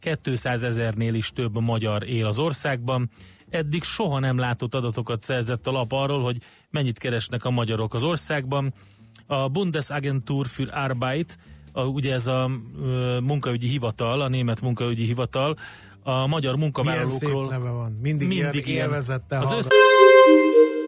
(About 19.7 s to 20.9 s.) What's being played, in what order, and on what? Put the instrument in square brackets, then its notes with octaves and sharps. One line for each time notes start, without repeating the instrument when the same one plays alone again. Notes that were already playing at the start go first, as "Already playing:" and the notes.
[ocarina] G#4 [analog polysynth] C5
[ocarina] G4
D#4
A#4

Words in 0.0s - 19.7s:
200 ezernél is több magyar él az országban. Eddig soha nem látott adatokat szerzett a lap arról, hogy mennyit keresnek a magyarok az országban. A Bundesagentur für Arbeit, a, ugye ez a ö, munkaügyi hivatal, a német munkaügyi hivatal, a magyar Milyen szép munkavállalókról neve van. Mindig, mindig ilyen élvezettel az hallgatom.